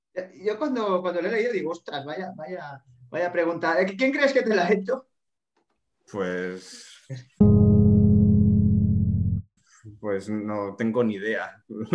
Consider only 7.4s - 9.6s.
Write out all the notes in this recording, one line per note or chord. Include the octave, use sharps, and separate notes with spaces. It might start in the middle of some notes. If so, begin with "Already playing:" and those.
F1 G#2 G#3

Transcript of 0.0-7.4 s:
Yo cuando, cuando le he leído digo, ostras, vaya, vaya, vaya pregunta. ¿Quién crees que te la ha hecho? Pues,